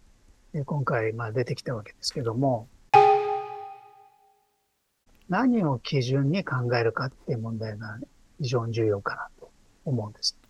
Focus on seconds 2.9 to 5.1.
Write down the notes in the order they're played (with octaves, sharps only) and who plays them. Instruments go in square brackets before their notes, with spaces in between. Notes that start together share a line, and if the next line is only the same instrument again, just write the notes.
[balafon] G#4 G5 G#5